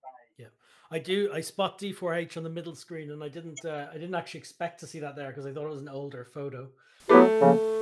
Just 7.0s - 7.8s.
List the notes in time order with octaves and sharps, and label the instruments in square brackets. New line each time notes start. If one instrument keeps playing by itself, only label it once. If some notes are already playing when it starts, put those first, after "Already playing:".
[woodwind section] F#3 B3 E4 G4 B4 [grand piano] A3
[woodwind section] C#3 F3 A#3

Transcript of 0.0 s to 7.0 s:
Yeah, I do. I spot D4H on the middle screen, and I didn't. Uh, I didn't actually expect to see that there because I thought it was an older photo.